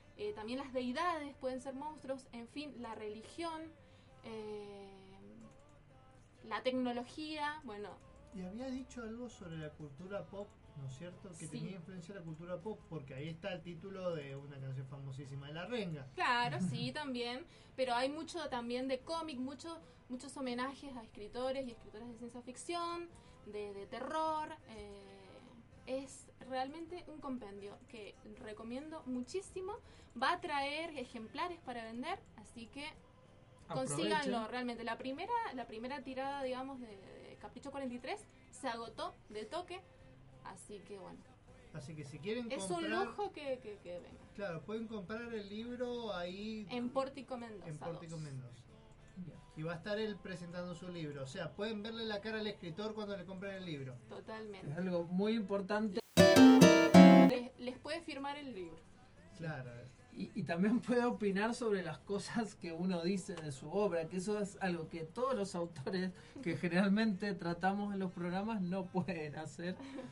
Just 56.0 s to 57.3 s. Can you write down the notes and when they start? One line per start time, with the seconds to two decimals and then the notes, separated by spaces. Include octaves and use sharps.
56.17 E4 F#4 D5
56.36 C4 G4 A4 A#4
56.61 E4 A#4 D5 D#5
56.94 D2 F#3 C4 C#4 E4 F5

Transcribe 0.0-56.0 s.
eh, también las deidades pueden ser monstruos, en fin, la religión, eh, la tecnología, bueno, Y había dicho algo sobre la cultura pop, ¿no es cierto? Que Sí. tenía influencia la cultura pop, porque ahí está el título de una canción famosísima de La Renga. claro, sí, también, pero hay mucho también de cómic, mucho, muchos homenajes a escritores y escritoras de ciencia ficción, de, de terror, eh, es realmente un compendio que recomiendo muchísimo, va a traer ejemplares para vender, así que consíganlo realmente. La primera, la primera tirada, digamos, de, de Capricho 43 se agotó de toque. Así que bueno. Así que si quieren Es comprar... un lujo que, que, que venga. Claro, pueden comprar el libro ahí En Pórtico Mendoza. en Pórtico 2. Mendoza. Y va a estar él presentando su libro. O sea, pueden verle la cara al escritor cuando le compren el libro. Totalmente. Es algo muy importante.